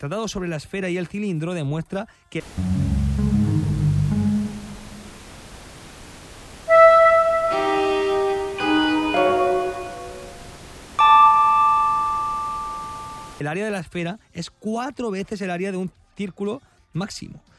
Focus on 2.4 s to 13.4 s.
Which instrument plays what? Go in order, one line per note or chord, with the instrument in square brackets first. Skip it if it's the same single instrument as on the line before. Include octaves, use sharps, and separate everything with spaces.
[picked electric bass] F#2
C#2
G#3
G#2
D#3
G1
G#3
[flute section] E5
[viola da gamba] D#4 G4
[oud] B2 G4 G#4 [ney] D#4 [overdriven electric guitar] B4
[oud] E4 C#5 [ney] F#4 [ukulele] F5
[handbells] A5 D6